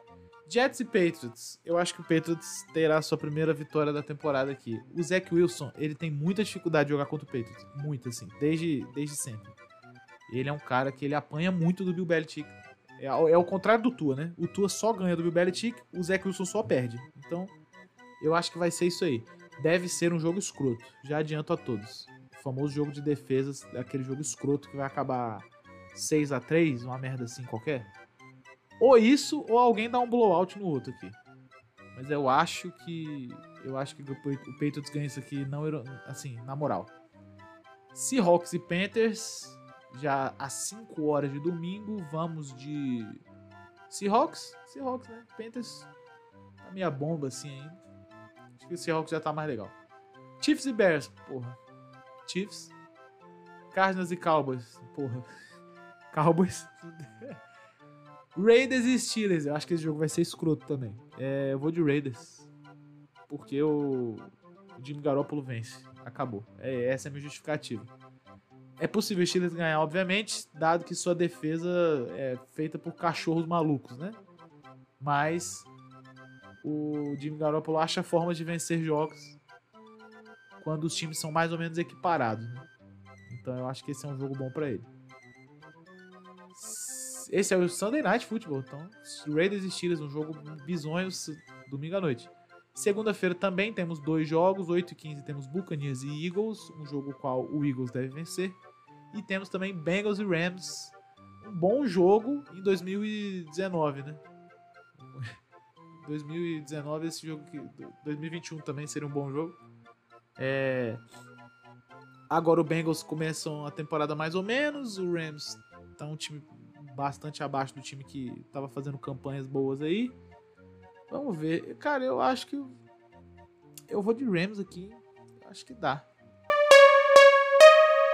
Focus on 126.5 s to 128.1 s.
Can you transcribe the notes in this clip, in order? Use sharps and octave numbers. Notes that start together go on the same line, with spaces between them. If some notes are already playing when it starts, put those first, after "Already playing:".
Already playing: D5
C#5
C#5
D#5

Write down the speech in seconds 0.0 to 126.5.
Jets e Patriots. Eu acho que o Patriots terá sua primeira vitória da temporada aqui. O Zach Wilson, ele tem muita dificuldade de jogar contra o Patriots. Muito, assim. Desde, desde sempre. Ele é um cara que ele apanha muito do Bill Belichick. É, é o contrário do Tua, né? O Tua só ganha do Bill Belichick, o Zach Wilson só perde. Então, eu acho que vai ser isso aí. Deve ser um jogo escroto. Já adianto a todos. O famoso jogo de defesas, aquele jogo escroto que vai acabar 6 a 3 uma merda assim qualquer. Ou isso, ou alguém dá um blowout no outro aqui. Mas eu acho que. Eu acho que o Patriots ganha isso aqui, não assim, na moral. Seahawks e Panthers, já às 5 horas de domingo, vamos de. Seahawks? Seahawks, né? Panthers tá meia bomba assim ainda. Acho que o Seahawks já tá mais legal. Chiefs e Bears, porra. Chiefs. Cardinals e Cowboys, porra. Cowboys. Raiders e Steelers. Eu acho que esse jogo vai ser escroto também. É, eu vou de Raiders. Porque o, o Jimmy Garoppolo vence. Acabou. É, essa é a minha justificativa. É possível o Steelers ganhar, obviamente, dado que sua defesa é feita por cachorros malucos, né? Mas o Jimmy Garoppolo acha formas de vencer jogos quando os times são mais ou menos equiparados. Né? Então eu acho que esse é um jogo bom para ele. Esse é o Sunday Night Football. Então, Raiders e Steelers, um jogo bizonho domingo à noite. Segunda-feira também temos dois jogos, 8 e 15 temos Buccaneers e Eagles, um jogo qual o Eagles deve vencer. E temos também Bengals e Rams, um bom jogo em 2019, né? 2019 esse jogo que 2021 também seria um bom jogo. É... Agora o Bengals começam a temporada mais ou menos, o Rams tá um time bastante abaixo do time que estava fazendo campanhas boas aí. Vamos ver. Cara, eu acho que eu vou de Rams aqui. Eu acho que dá.